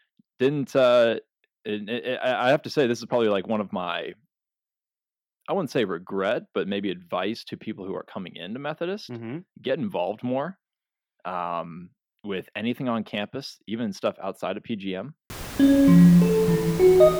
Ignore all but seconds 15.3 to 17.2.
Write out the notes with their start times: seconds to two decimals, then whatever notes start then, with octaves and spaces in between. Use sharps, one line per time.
15.60 C#4
15.88 F3
16.22 A4
16.48 E3
16.80 F#4
17.00 D#5